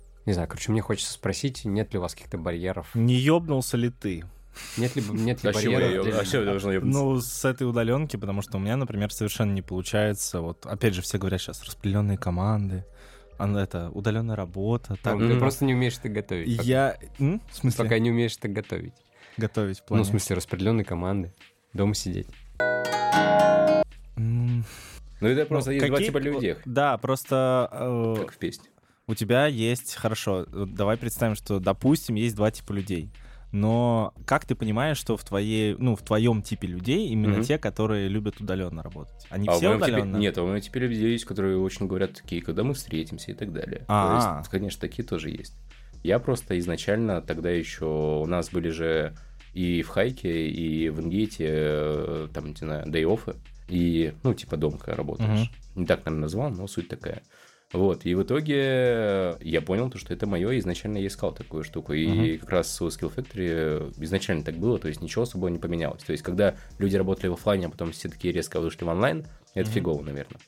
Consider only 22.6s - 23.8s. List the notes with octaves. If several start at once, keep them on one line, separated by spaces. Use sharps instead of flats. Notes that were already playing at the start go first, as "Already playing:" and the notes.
Already playing: B2 G#3 D#4 F#4 B4
A#4
G#4
F#2 D#3 G#3 F#4
F4
D#4